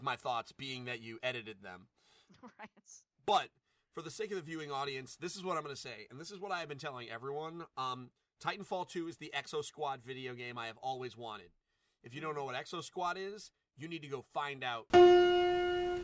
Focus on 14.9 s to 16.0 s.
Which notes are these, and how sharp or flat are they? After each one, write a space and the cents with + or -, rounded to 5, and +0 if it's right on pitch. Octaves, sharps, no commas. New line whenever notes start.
F4 +30